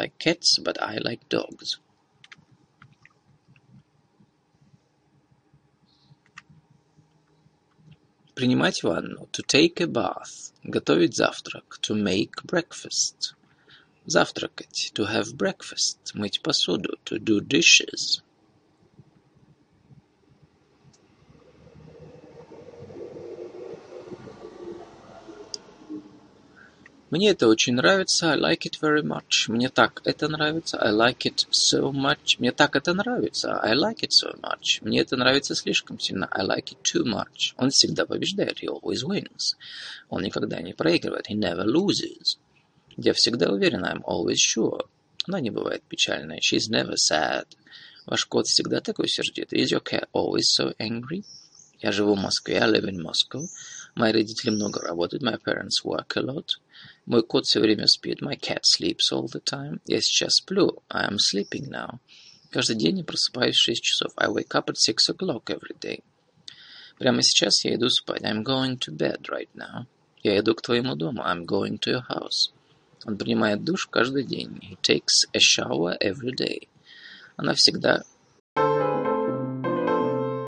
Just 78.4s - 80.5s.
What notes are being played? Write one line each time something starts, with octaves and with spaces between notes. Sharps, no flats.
D3 A4 C5
G#4 B4
A3 C4
A4 C5
C3
F3 B3 D4 C5
B4
A4 C5
C3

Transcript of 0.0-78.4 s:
like cats, but I like dogs. Принимать ванну. To take a bath. Готовить завтрак. To make breakfast. Завтракать. To have breakfast. Мыть посуду. To do dishes. Мне это очень нравится. I like it very much. Мне так это нравится. I like it so much. Мне так это нравится. I like it so much. Мне это нравится слишком сильно. I like it too much. Он всегда побеждает. He always wins. Он никогда не проигрывает. He never loses. Я всегда уверен. I'm always sure. Она не бывает печальной. She's never sad. Ваш кот всегда такой сердитый. Is your cat always so angry? Я живу в Москве. I live in Moscow. Мои родители много работают. My parents work a lot. Мой кот все время спит. My cat sleeps all the time. Я сейчас сплю. I am sleeping now. Каждый день я просыпаюсь в 6 часов. I wake up at 6 o'clock every day. Прямо сейчас я иду спать. I'm going to bed right now. Я иду к твоему дому. I'm going to your house. Он принимает душ каждый день. He takes a shower every day. Она всегда...